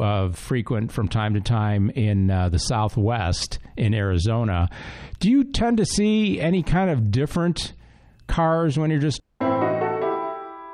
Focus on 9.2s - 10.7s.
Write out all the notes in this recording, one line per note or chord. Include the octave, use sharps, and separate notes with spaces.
A2 E3 C4 E4
D#4 F#4
F#4 A4
E4 G4